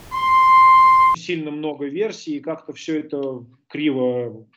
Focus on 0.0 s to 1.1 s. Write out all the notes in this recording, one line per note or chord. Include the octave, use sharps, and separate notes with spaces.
C6